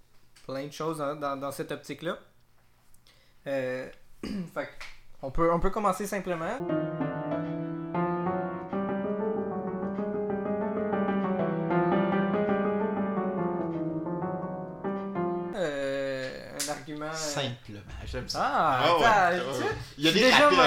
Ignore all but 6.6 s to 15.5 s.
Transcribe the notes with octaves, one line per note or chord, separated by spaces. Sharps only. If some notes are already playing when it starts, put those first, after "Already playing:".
Already playing: E3 F3 F4
D#3 D#4
D3 D4
E3 E4
F3 F4
F#3 F#4
G3 G4
G3 G4
G#3 G#4
A3 A4
G3 G4
F#3 F#4
F#3 F#4
G3 G4
G#3 G#4
G#3 G#4
G3 G4
G#3 G#4
A3 A4
G#3 G#4
G3 G4
G3 G4
F#3 F#4
E3 E4
F3 F4
G3 G4
G3 G4
G#3 G#4
G3 G4
G#3 G#4
A3 A4
G3 G4
F#3 F#4
F3 F4
E3 E4
D#3 D#4
D#3 D#4
F3 F4
F#3 F#4
F#3 F#4
G3 G4
F3 F4